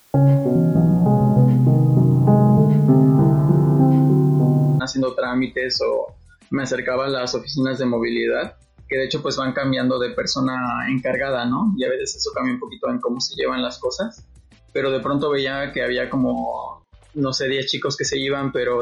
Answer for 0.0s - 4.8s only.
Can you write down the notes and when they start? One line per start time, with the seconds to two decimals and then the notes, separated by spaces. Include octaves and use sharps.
0.14 C#3 C#4
0.45 B2
0.55 E3
0.75 B1 E3
0.91 F3
1.06 C3 G#3
1.21 C3
1.36 C3 B3
1.67 D#3
1.97 F#2
2.27 G#3
2.57 D3 A3
2.88 C3
3.19 C2
3.49 F3
3.79 C4
4.09 F#3
4.39 B2